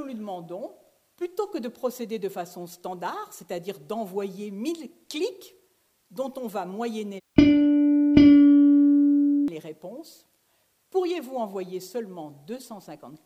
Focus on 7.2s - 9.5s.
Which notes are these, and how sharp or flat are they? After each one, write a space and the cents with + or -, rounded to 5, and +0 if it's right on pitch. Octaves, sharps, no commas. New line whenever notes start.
D4 -15
D4 -40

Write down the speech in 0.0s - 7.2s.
lui demandons, plutôt que de procéder de façon standard, c'est-à-dire d'envoyer 1000 clics dont on va moyenner